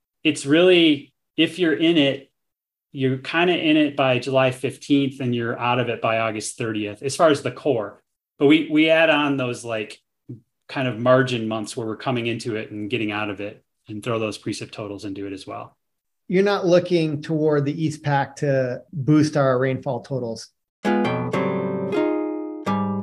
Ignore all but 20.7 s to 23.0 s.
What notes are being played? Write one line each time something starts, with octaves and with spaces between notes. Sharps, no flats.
G#3 B3 F4
B1 F2 B2 F#3 G5
A2 C#3 F#3 G3 C4
D#4 F4 G#4
G#2 G3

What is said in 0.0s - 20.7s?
It's really if you're in it, you're kind of in it by July 15th, and you're out of it by August 30th, as far as the core. But we we add on those like kind of margin months where we're coming into it and getting out of it and throw those precip totals into it as well. You're not looking toward the East Pac to boost our rainfall totals.